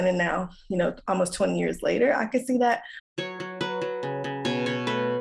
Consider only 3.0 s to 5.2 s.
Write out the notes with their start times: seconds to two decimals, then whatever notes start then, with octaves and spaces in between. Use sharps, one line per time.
3.18 F#3 C#5
3.40 F#3
3.61 F#3 B4
3.82 F#3
4.03 C#3
4.24 C#3
4.45 B2 C#5
4.66 B2 C#5
4.87 A3 B4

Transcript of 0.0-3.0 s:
And now, you know, almost 20 years later, I could see that.